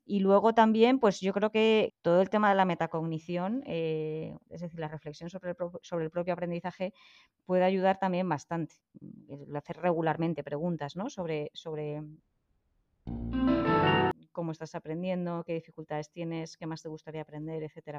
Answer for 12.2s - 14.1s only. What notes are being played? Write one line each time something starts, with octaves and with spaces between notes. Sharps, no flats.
A#1
C4
D#3 E4 D5
D2 G2 C3 E3 F#3 A4 A5
F#4 A4 A#5